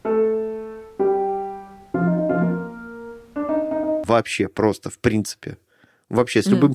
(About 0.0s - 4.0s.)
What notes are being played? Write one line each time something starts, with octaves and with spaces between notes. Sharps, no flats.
A3 A4
G3 G4
F3 F4
D#4
D#4
F3 F4
A#3 A#4
D4
D#4
D#4
D#4